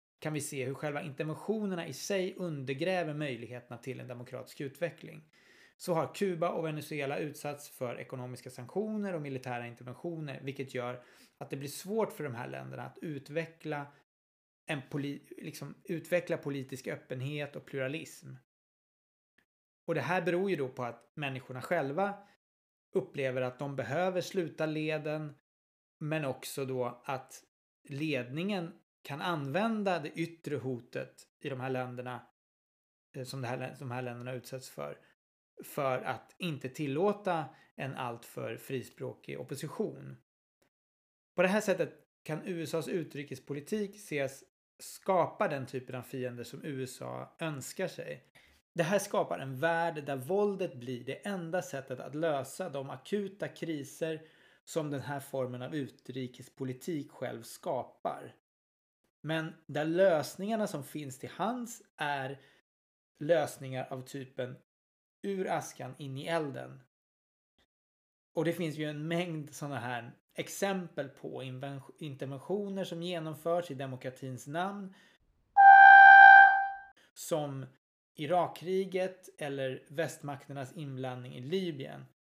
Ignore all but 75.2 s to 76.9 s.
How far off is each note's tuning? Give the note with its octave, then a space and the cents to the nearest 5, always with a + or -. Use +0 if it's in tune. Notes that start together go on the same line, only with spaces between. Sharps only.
G5 +5